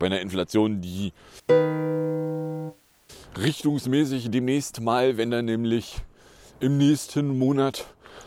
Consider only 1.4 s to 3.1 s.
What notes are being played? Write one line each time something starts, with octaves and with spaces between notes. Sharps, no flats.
D#3 B4